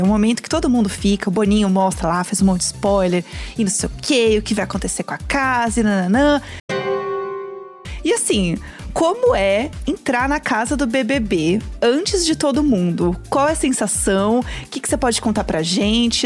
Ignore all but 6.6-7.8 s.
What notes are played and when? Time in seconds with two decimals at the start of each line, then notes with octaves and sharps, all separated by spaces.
6.69 F#4 G4 C5